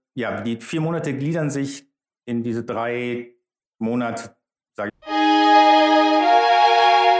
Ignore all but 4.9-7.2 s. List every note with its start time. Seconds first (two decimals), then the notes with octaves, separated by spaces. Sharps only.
5.08 D#4 G#4 D#5 G#5
6.21 F#4 A#4 F5 G#5